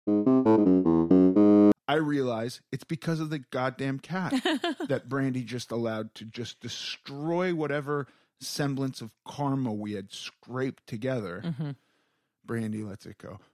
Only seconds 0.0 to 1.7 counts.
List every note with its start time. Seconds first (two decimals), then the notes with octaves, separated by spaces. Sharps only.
0.07 G#2
0.26 C3
0.45 A2
0.57 G#2
0.65 F#2
0.84 E2
1.10 F#2
1.36 G#2